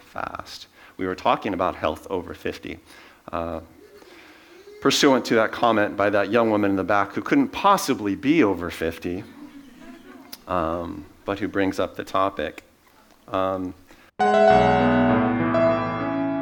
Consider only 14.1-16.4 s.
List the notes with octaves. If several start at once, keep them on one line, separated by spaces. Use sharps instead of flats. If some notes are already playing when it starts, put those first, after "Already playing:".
G#3 F#5
E5
B1 F#5
B3
A2
E3
E5
E3
C#4